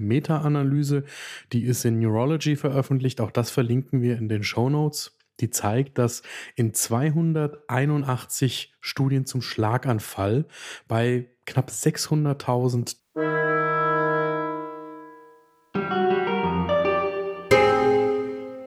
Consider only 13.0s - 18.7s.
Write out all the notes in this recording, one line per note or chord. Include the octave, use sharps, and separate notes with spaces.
D#3 E4
G3
F#4
G3
A#4
F2
D5
G4
C4 G#4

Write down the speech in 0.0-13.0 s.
Meta-Analyse, die ist in Neurology veröffentlicht. Auch das verlinken wir in den Show Notes die zeigt, dass in 281 Studien zum Schlaganfall bei knapp 600.000